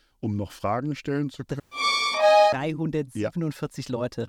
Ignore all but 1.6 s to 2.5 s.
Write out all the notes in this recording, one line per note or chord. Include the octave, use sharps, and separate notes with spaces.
C#6 D6
D#5 G#5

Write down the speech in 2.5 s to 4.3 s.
347 Leute.